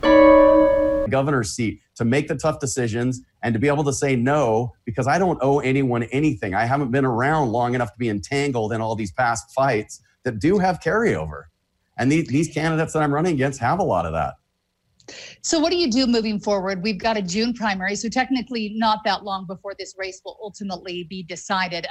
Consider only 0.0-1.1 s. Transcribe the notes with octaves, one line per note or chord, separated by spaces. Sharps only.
D#4 C#5 D5 B5